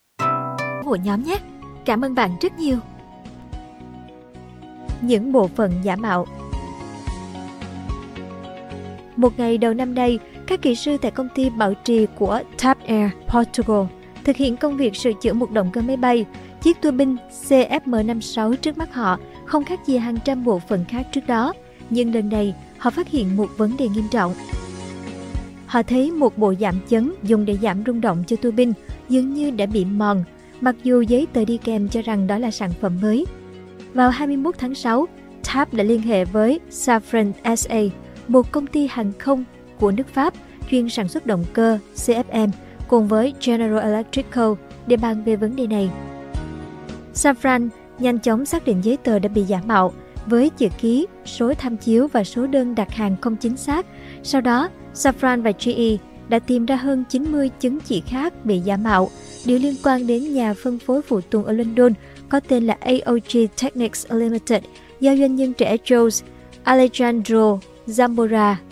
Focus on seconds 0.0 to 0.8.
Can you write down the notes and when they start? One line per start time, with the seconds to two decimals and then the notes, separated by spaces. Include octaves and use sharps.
0.19 C3 G3 B3 E4 E5
0.58 D5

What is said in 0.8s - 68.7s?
hộ nhóm nhé. Cảm ơn bạn rất nhiều. Những bộ phận giả mạo Một ngày đầu năm nay, các kỹ sư tại công ty bảo trì của TAP Air Portugal thực hiện công việc sửa chữa một động cơ máy bay. Chiếc tua binh CFM56 trước mắt họ không khác gì hàng trăm bộ phận khác trước đó, nhưng lần này họ phát hiện một vấn đề nghiêm trọng. Họ thấy một bộ giảm chấn dùng để giảm rung động cho tua bin dường như đã bị mòn, mặc dù giấy tờ đi kèm cho rằng đó là sản phẩm mới. Vào 21 tháng 6, TAP đã liên hệ với Safran SA, một công ty hàng không của nước Pháp chuyên sản xuất động cơ CFM cùng với General Electrical để bàn về vấn đề này. Safran nhanh chóng xác định giấy tờ đã bị giả mạo với chữ ký, số tham chiếu và số đơn đặt hàng không chính xác. Sau đó, Safran và GE đã tìm ra hơn 90 chứng chỉ khác bị giả mạo, đều liên quan đến nhà phân phối phụ tùng ở London có tên là AOG Technics Limited do doanh nhân trẻ Jose Alejandro Zambora